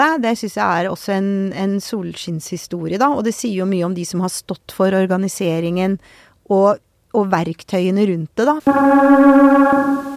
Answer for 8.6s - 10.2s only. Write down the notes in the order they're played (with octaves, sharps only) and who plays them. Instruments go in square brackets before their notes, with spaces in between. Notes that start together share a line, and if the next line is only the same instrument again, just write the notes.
[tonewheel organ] C#4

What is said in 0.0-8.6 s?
det, det syns jeg er også en, en solskinnshistorie, da. Og det sier jo mye om de som har stått for organiseringen og, og verktøyene rundt det, da.